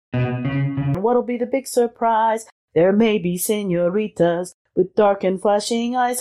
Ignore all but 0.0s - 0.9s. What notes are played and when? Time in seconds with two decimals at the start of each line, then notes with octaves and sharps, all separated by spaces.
0.14 B2
0.45 C#3
0.77 C#3